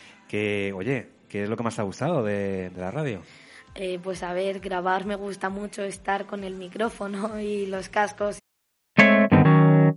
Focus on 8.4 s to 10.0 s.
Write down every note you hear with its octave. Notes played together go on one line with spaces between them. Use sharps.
G#3 A3 C4 C#5 E5
G2 D3 D#3 B3 C4
D#3 F#3 C#4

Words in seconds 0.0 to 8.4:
Que, oye, ¿qué es lo que más te ha gustado de, de la radio? Eh, pues a ver, grabar me gusta mucho, estar con el micrófono y los cascos,